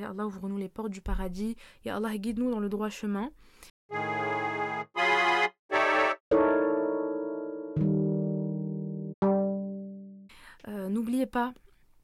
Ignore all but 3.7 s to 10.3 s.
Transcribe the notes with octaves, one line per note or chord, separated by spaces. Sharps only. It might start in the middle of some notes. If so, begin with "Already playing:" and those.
A2 D#3 G#4
F#3 F4 G#4 B5 C6 D#6
D#4 G4 A4 C#5 D5 E5
D#4 E4 A4 A#4 C#5 D5
D#3 G3
G3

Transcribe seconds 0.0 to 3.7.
Ya Allah, ouvre-nous les portes du paradis. Ya Allah, guide-nous dans le droit chemin.